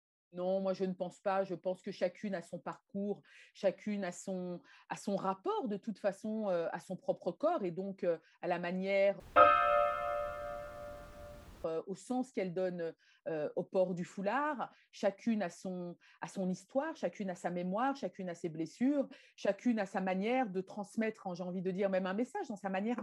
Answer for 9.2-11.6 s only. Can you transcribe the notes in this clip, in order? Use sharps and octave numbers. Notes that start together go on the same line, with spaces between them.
C5 D5 F5 D#6 E6 G6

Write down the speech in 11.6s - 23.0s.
euh, au sens qu'elle donne au port du foulard. Chacune a son, a son histoire, chacune a sa mémoire, chacune a ses blessures, chacune a sa manière de transmettre, j'ai envie de dire même un message, dans sa manière